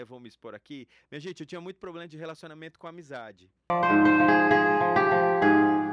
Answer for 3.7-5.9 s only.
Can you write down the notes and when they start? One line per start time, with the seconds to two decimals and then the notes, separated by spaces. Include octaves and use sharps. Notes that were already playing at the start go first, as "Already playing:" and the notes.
Already playing: F3 D5
3.83 C5
3.90 G#2
4.05 C5
4.20 F3
4.28 G#4
4.51 F3 G#4
4.81 F3
4.96 G4
5.11 F3
5.42 G#2 G#4